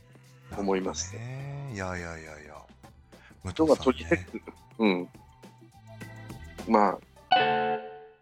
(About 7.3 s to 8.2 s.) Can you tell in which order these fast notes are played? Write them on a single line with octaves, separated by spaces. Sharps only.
F#5 C5 A4